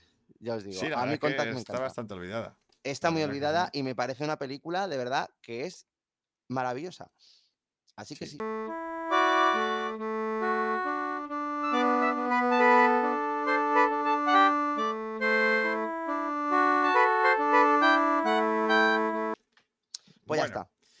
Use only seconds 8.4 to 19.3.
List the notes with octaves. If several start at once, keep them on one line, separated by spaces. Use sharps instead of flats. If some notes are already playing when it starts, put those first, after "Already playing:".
Already playing: A3
E4
F#4 D5 D6
A3
A3
F#4
D4
D4
E6
B3 D5 D6
E5 E6
B3
B4 B5
A5
A4 B4 B5
D4
A4 C5 C6
B4 B5
D4
A4 A5
F#5
G4 G5
A3 D5 D6
A3 C5 C6
E4
D4
F#4
A5
A4 B4 B5
C5 C6
D4
B4 B5
E4 G5 G6
A3 F#5 F#6
E4 G5 G6
A3